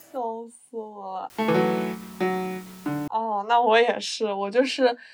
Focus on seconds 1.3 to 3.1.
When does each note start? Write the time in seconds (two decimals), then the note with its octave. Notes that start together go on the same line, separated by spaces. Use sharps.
1.38 A3
1.48 E3
1.54 F#3
2.20 F#3
2.86 D3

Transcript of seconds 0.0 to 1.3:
笑死我。